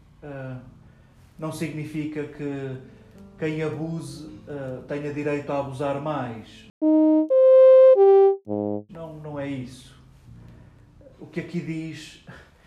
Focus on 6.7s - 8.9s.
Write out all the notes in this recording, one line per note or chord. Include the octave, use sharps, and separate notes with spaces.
D#4
C5
G4
G#2